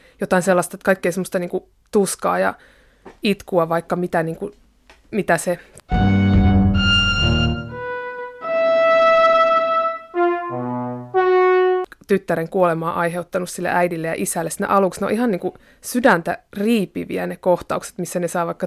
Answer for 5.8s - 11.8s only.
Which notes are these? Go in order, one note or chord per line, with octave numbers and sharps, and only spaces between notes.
G2 D#3 A#3 F#5
D#1 F2
F6
D#2 A#2
B4
E5 E6
F4
B2
F#4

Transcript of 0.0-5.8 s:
jotain sellaista, että kaikkea semmoista niin kuin, tuskaa ja itkua, vaikka mitä, niin kuin, mitä se